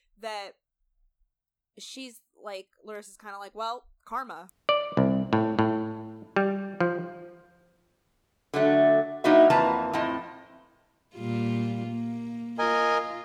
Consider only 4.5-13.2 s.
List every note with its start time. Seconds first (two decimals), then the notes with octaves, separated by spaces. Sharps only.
4.69 D5
4.97 C2
5.33 A2
5.59 A2
6.36 G3
6.80 F3
8.54 D3 F#3 A3
9.24 F#3 A#3 D#4 E4 F#4 E5
9.50 F2 E3 A#3 B4 A5 A#5
9.93 F2 A2 C4 E4 D#5 A5
11.16 A#2 G3 F4
11.88 A#3
12.59 F4 A#4 D#5 G#5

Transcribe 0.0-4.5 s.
that she's like, Larissa's kind of like, well, karma.